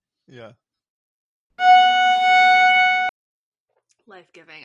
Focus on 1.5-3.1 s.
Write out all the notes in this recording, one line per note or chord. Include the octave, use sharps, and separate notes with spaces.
F#5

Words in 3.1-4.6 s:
Life giving.